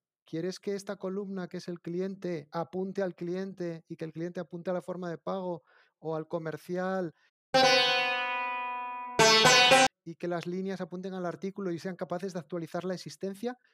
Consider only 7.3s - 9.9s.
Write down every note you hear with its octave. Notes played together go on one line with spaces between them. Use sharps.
C4
B3
A3
B3
C4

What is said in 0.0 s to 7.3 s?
¿Quieres que esta columna, que es el cliente, apunte al cliente y que el cliente apunte a la forma de pago o al comercial